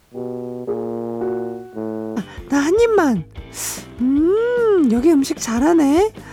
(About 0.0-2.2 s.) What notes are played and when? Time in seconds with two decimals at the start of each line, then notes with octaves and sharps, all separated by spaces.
0.14 B2 G4
0.68 A#2 G#4
1.21 F#4
1.75 A2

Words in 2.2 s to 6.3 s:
나 한 입만. 음, 여기 음식 잘하네.